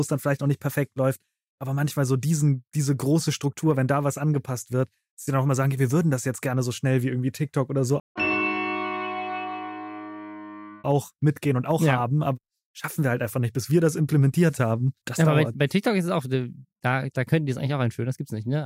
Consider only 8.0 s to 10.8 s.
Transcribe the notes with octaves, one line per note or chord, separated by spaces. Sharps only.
G#2 F#4 E7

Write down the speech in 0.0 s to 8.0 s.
es dann vielleicht noch nicht perfekt läuft, aber manchmal so diesen, diese große Struktur, wenn da was angepasst wird, dass sie dann auch immer sagen, wir würden das jetzt gerne so schnell wie irgendwie TikTok oder so